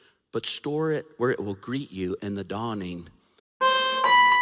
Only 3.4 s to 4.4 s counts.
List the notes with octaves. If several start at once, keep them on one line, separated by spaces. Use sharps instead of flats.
C5
B5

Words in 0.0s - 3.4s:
but store it where it will greet you in the dawning